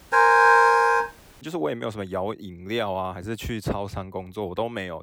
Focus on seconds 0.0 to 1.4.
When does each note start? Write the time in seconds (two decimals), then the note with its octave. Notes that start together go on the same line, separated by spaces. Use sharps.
0.12 A#4 C5 G#5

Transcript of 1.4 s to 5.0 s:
就是我也没有什么摇饮料啊，还是去超商工作，我都没有。